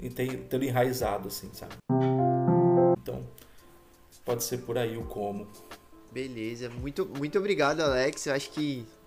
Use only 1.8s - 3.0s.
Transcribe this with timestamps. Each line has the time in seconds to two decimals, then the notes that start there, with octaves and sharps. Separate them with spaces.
1.89 C3
2.18 F4
2.48 F3
2.77 C4